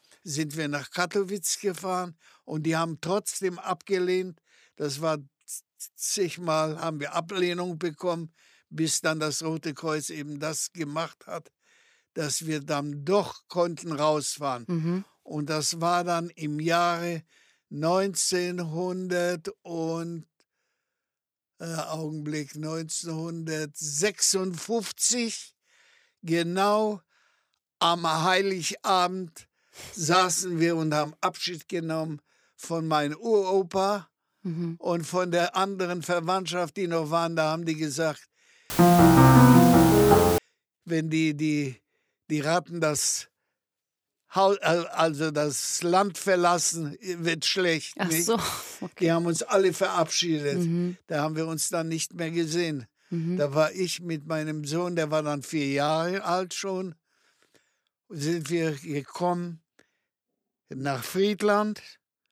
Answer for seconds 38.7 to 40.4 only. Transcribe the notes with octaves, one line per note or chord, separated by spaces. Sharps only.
F3
C2
C3
B3
F3
C2
G#3
F2